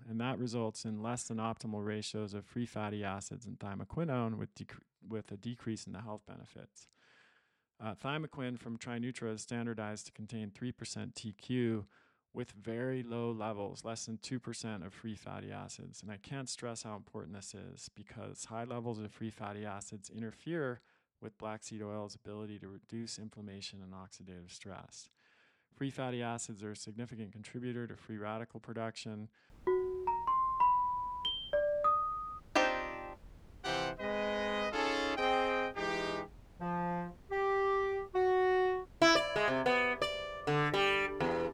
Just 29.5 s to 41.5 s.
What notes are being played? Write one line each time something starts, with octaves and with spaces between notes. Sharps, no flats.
F#4
A#5
C6
B5
G7
D5
D#6
C4 D4 D#4 F4 G4
C3 E3 F3 G4 C5 F#5
G#3 C4 B4 D#5
C#4 D#4 F4 G#4 A4
C4 G#4 D#5 G5
E3 G#3 D#4 G4
F3
G4
F#4
E4
D5
G#3
C3
B3
D5
D3
G3
E2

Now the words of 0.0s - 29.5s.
And that results in less than optimal ratios of free fatty acids and thymoquinone with, dec- with a decrease in the health benefits. Uh, thymoquin from Trinutra is standardized to contain 3% TQ with very low levels, less than 2% of free fatty acids. And I can't stress how important this is because high levels of free fatty acids interfere with black seed oil's ability to reduce inflammation and oxidative stress. Free fatty acids are a significant contributor to free radical production,